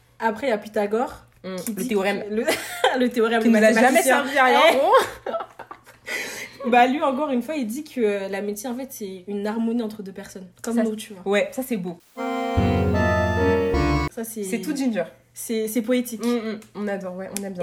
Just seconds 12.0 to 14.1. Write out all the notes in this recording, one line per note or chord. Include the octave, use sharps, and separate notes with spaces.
A#3 C4 C6
F2 G#2 C#3 F#3 B3
A#3 F4 D#5 E5 A5
G3 C#4 A#4
C#2 D3 D4 F4 B5 C#6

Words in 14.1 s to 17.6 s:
Ça c'est C'est tout ginger. c'est c'est poétique. On adore, ouais, on aime bien.